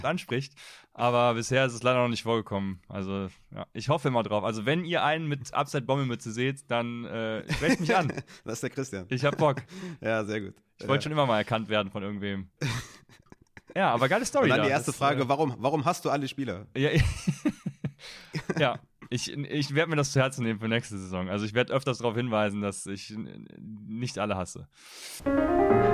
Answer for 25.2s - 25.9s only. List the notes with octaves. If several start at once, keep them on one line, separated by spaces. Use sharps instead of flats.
C#4
D#4
F4
G4
A#2 G3 F4 G#4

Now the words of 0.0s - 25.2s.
und anspricht. Aber bisher ist es leider noch nicht vorgekommen. Also ja, ich hoffe immer drauf. Also wenn ihr einen mit Upside Bommelmütze seht, dann äh, sprecht mich an. Das ist der Christian. Ich hab Bock. Ja, sehr gut. Ich wollte schon immer mal erkannt werden von irgendwem. Ja, aber geile Story. Und dann da. die erste Das, Frage, äh, warum, warum hast du alle Spieler? Ja, ja. ich, ich werde mir das zu Herzen nehmen für nächste Saison. Also ich werde öfters darauf hinweisen, dass ich nicht alle hasse.